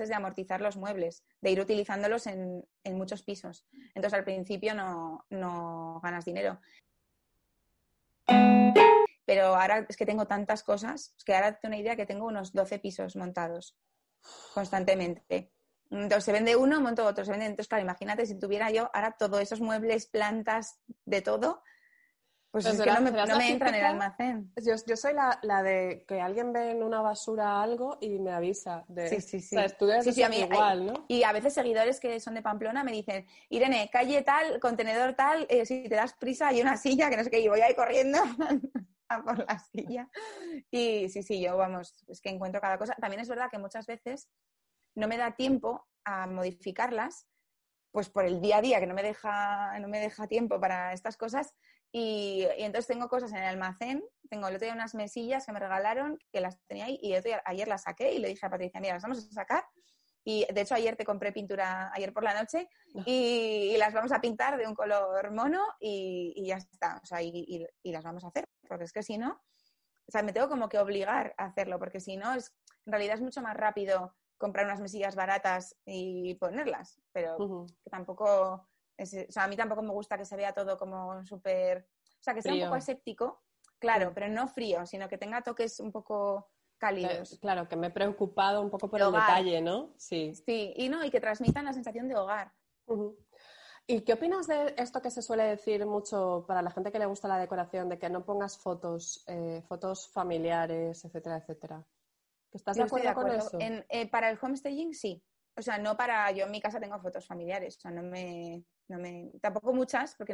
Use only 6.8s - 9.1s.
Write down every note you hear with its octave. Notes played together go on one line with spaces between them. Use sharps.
G#3 B3 F#5
G#4 A4 C#5 G#5 A#5